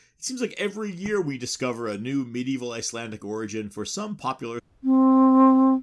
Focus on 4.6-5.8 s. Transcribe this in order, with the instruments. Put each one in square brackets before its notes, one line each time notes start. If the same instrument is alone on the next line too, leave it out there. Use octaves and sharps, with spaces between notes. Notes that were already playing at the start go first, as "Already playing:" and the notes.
[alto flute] C4